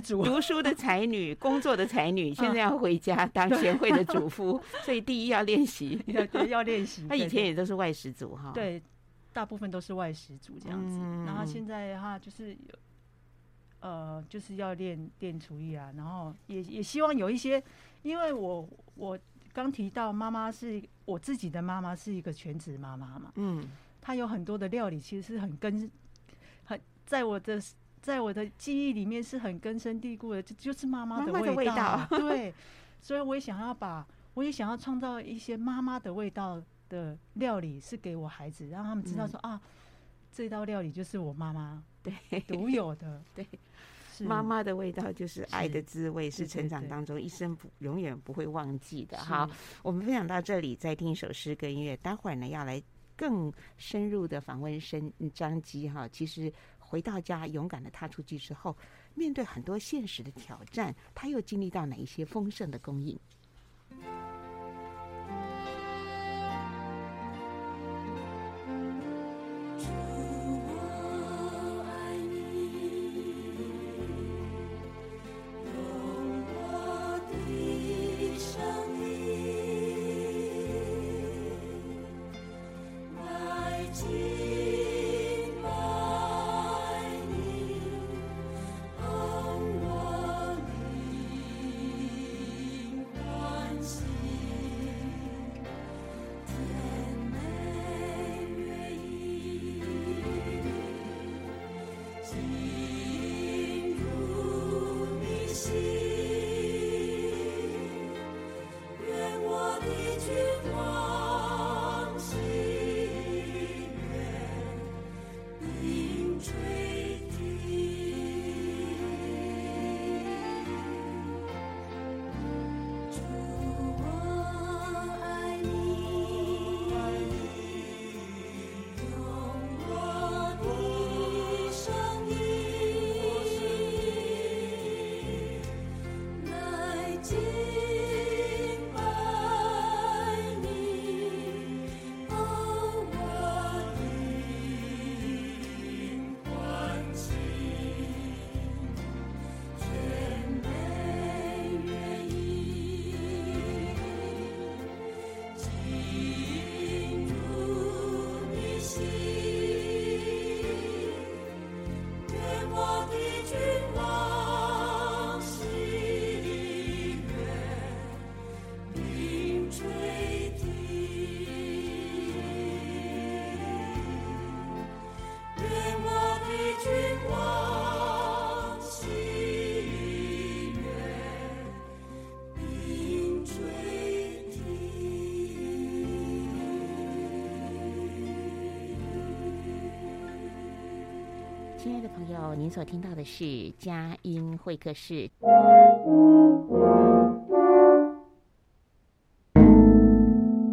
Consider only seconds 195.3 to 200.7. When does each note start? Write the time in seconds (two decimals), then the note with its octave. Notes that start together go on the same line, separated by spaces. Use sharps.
195.43 C3 G#3 A#3 G#4 A#4 F5
196.05 E3 C#4 D#4
196.70 E2 F3 F#3 G#3 A#3
197.50 D4 F4 F#4
199.56 G#1 D#3 A3 B3 A4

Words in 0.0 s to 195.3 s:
读书的才女，工作的才女，现在要回家 当贤惠的主妇，所以第一要练习。要练习。他以前也都是外食族哈。，对，大部分都是外食族这样子。嗯然后现在的话就是有，呃，就是要练练厨艺啊，然后也也希望有一些，因为我我刚提到妈妈是我自己的妈妈是一个全职妈妈嘛，嗯，她有很多的料理其实是很根很在我的在我的记忆里面是很根深蒂固的，就就是妈妈的味道对，所以我也想要把，我也想要创造一些妈妈的味道的料理，是给我孩子，让他们知道说、啊，这道料理就是我妈妈对，独有的， 对，妈妈的味道就是爱的滋味，是成长当中一生不永远不会忘记的。是好，我们分享到这里，再听一首诗跟音乐。待会儿呢，要来更深入的访问生张基哈。其实回到家，勇敢的踏出去之后，面对很多现实的挑战，他又经历到哪一些丰盛的供应？您所听到的是佳音会客室。